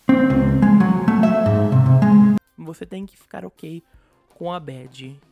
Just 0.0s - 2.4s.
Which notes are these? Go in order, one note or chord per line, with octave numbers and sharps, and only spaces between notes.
C4
C#2
G#3
F#3
A3
E5
G#2
C3
C3
G#3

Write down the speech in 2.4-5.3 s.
Você tem que ficar ok com a bad.